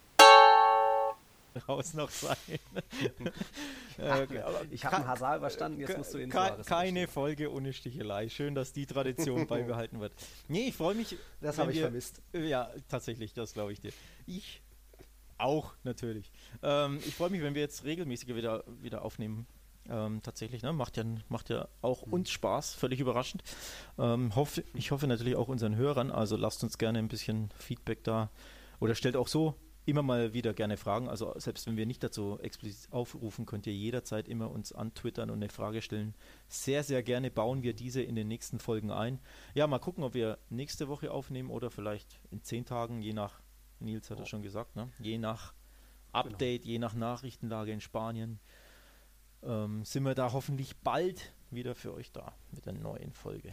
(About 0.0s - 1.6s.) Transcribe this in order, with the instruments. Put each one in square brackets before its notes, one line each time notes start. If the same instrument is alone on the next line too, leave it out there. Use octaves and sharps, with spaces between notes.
[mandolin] A4 C#5 G5 G#5